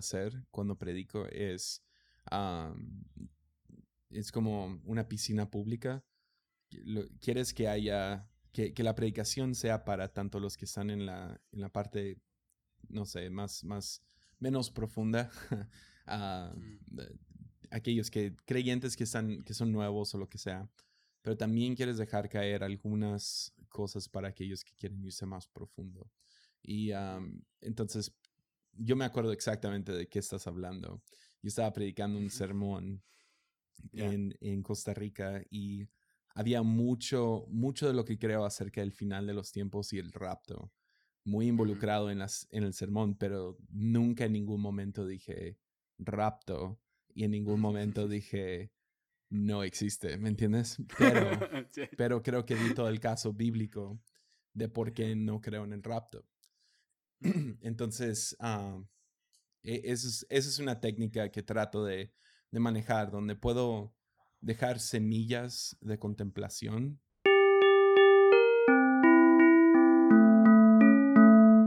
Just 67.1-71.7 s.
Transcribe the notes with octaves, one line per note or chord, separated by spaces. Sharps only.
G4
G4
G4
A#4
C4
E4
E4
C4
A3
A3
C#4
A3